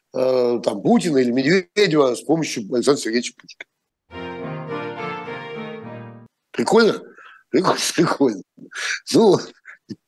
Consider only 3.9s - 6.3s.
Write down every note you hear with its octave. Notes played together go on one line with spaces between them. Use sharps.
F2 C3 F3 C4 F4 A#4
C3 D#3 A#3 F4
A#2 G3 D4 F4 A#4
D3 F3 A#3 D4 F4 A4
C3 D#3 A#3 F4 A#4
D#3 A3 D#4
A#2 G3 A#3 D#4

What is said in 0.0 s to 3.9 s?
э, там, Путина или Медведева с помощью Александра Сергеевича Путина.